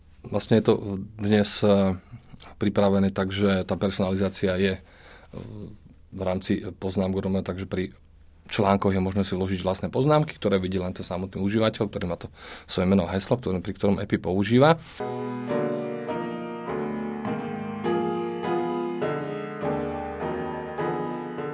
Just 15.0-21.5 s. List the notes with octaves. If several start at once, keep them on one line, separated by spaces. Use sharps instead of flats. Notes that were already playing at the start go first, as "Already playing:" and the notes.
Already playing: B2 G#3 B3
D3 F#3 A#3 D4
F3 A#3 D#4 A#4
D2 D3 F#3 B3
G#2 D#3 A#3
F3 A#3 F4 G#4
F3 G#3 B3 F4 G#4
D3 G#3 D#4
D#2 D3 G#3 D4
F2 D#3 F#3 A#3 D#4
D3 F3 B3 D#4 G#4
D3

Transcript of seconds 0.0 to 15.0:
vlastne je to dnes e, pripravené tak, že tá personalizácia je e, v rámci poznámok rovno, takže pri článkoch je možné si vložiť vlastné poznámky, ktoré vidí len ten samotný užívateľ, ktorý má to svoje meno heslo, ktoré, pri ktorom API používa,